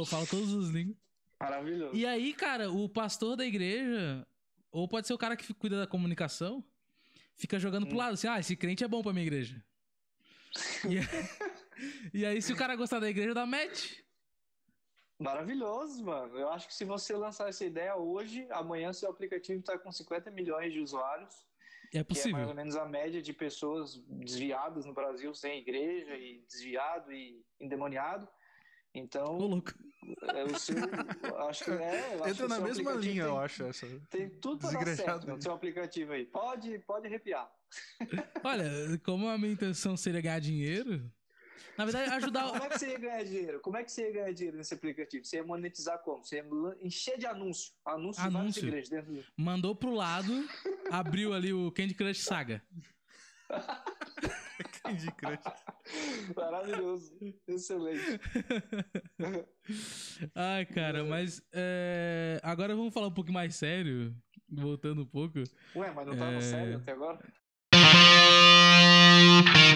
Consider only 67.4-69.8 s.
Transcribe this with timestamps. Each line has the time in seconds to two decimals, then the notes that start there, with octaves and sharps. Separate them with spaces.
67.73 F3
67.84 D#3
67.94 F3
69.55 D#3